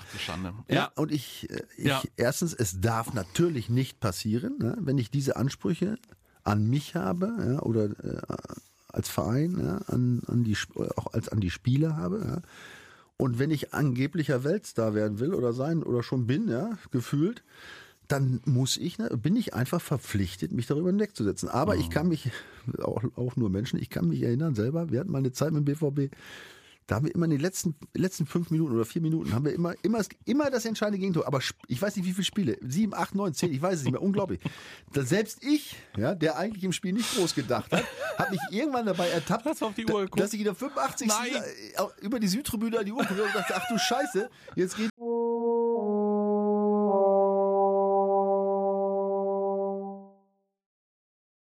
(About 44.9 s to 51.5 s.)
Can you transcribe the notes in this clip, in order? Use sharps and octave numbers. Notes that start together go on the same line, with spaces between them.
A#3
A#3
G#3
G3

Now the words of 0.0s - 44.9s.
Ach du Schande. Ja, und ich, äh, ich Ja. erstens, es darf natürlich nicht passieren, ne, wenn ich diese Ansprüche an mich habe, ja, oder äh, als Verein, ja, an, an die auch als an die Spieler habe, ja. Und wenn ich angeblicher Weltstar werden will oder sein oder schon bin, ja, gefühlt, dann muss ich, ne, bin ich einfach verpflichtet, mich darüber hinwegzusetzen. Aber ich kann mich, auch, auch nur Menschen, ich kann mich erinnern selber, wir hatten mal eine Zeit mit dem BVB, da haben wir immer in den letzten, letzten fünf Minuten oder vier Minuten haben wir immer, immer, immer das entscheidende Gegentor. Aber ich weiß nicht, wie viele Spiele. Sieben, acht, neun, zehn, ich weiß es nicht mehr. Unglaublich. Da selbst ich, ja, der eigentlich im Spiel nicht groß gedacht hat, hat mich irgendwann dabei ertappt, da- dass ich in der 85. Nein. äh, über die Südtribüne an die Uhr guckte und dachte, ach du Scheiße, jetzt geht